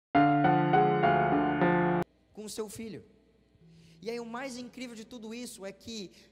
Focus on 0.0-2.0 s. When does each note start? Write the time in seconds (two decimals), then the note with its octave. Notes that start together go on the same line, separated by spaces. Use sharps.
0.15 D3 F5
0.44 F3 F#5
0.73 G#3 F#5
1.03 D2 F5
1.32 D3
1.61 F3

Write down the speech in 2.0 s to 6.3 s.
com o seu filho? E aí o mais incrível de tudo isso é que